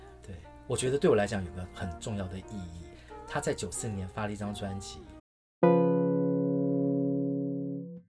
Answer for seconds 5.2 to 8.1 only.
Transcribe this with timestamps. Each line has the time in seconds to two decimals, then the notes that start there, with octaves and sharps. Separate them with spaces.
5.63 C#3 F3 B4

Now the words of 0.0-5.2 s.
对，我觉得对我来讲有个很重要的意义。她在九四年发了一张专辑，